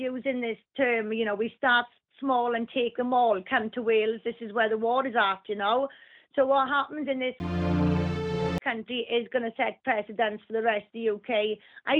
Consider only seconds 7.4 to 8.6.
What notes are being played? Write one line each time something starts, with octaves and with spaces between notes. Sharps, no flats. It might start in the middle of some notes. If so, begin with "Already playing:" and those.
Already playing: F2 D3 F3 F4
A4
E2 C#3 F3 A4